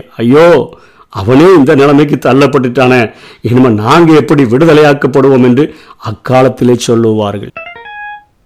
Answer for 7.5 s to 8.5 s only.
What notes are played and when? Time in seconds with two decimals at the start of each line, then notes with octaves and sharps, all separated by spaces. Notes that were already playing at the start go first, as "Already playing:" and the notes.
7.57 E5
7.66 F5
7.76 A#4
7.85 G#5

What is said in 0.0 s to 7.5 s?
ஐயோ அவனே இந்த நிலைமைக்கு தள்ளப்பட்டுட்டானே. இனிமேல் நாங்கள் எப்படி விடுதலையாக்கப்படுவோம் என்று அக்காலத்திலே சொல்லுவார்கள்.